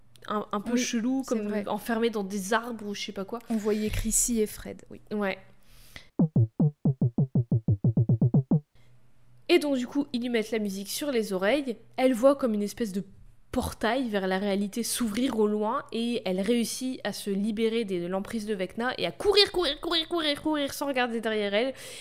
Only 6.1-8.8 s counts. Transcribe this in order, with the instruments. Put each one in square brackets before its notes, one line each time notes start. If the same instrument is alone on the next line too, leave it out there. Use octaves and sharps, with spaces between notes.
[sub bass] D#3
A2
D3
C3
A#2
C3
A#2
A2
G2
A2
A2
A2
A#2
C3
D3